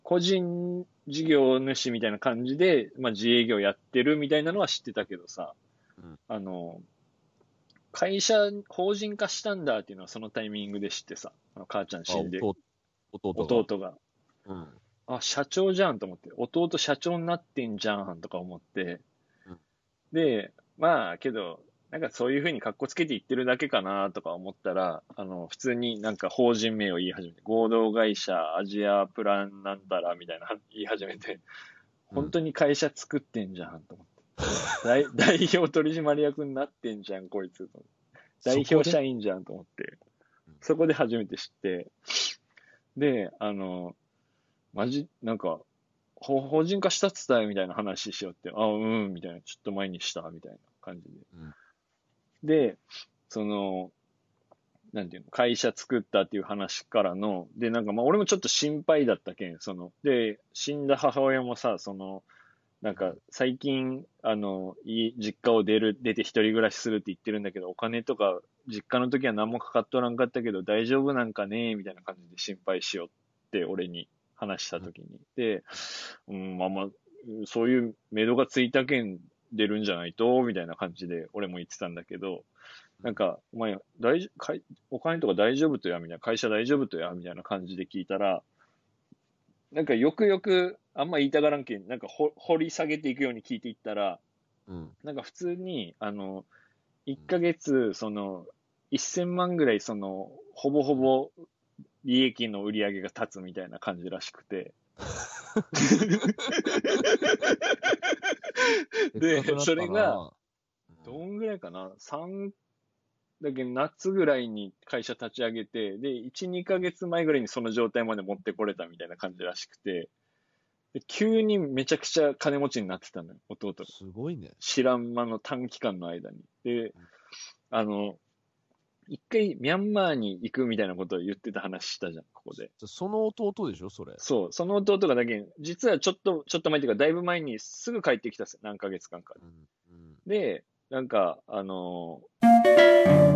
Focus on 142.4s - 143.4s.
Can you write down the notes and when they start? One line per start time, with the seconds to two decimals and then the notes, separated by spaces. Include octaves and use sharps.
142.43 A#3 F5
142.65 F#4 D5
142.77 F4 E5
143.06 F#2 D3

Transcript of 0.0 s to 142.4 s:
個人事業主みたいな感じで、まあ自営業やってるみたいなのは知ってたけどさ、うん。あの、会社、法人化したんだっていうのはそのタイミングで知ってさ、あの母ちゃん死んで、あ弟弟が。弟が。うん。あ、社長じゃんと思って、弟社長になってんじゃんとか思って、うんで、まあ、けど、なんかそういうふうに格好つけて言ってるだけかなとか思ったら、あの、普通になんか法人名を言い始めて、合同会社アジアプランなんたらみたいな言い始めて、本当に会社作ってんじゃんと思って。代 代表取締役になってんじゃん、こいつ。代表社員じゃんと思ってうん。そこで初めて知って、で、あの、マジ、なんか、ほ法人化したっつったよみたいな話しようって、あ、うん、みたいな、ちょっと前にした、みたいな感じで。うん。で、その、なんていうの、会社作ったっていう話からの、で、なんかまあ俺もちょっと心配だったけん、その、で、死んだ母親もさ、その、なんか最近、あの、い実家を出る、出て一人暮らしするって言ってるんだけど、お金とか、実家の時は何もかかっとらんかったけど、大丈夫なんかねみたいな感じで心配しようって、俺に話した時に。で、うん、まあまあ、そういうメドがついたけん出るんじゃないと、みたいな感じで俺も言ってたんだけど、なんか、お前、大丈かいお金とか大丈夫とや、みたいな、会社大丈夫とや、みたいな感じで聞いたら、なんかよくよく、あんま言いたがらんけん、なんかほ掘り下げていくように聞いていったら、うん。なんか普通に、あの、1ヶ月、その、1000万ぐらい、その、ほぼほぼ 利益の売り上げが立つみたいな感じらしくて。でそれが、どんぐらいかな ?3、だけど夏ぐらいに会社立ち上げて、で、1、2ヶ月前ぐらいにその状態まで持ってこれたみたいな感じらしくて、で急にめちゃくちゃ金持ちになってたのよ、弟が。すごいね。知らん間の短期間の間に。で、あの、一回ミャンマーに行くみたいなことを言ってた話したじゃん、ここで。その弟でしょ、それ。そう、その弟がだけ、実はちょっと、ちょっと前っていうか、だいぶ前にすぐ帰ってきたっすよ、何ヶ月間かで。うん。うん。で、なんか、あの、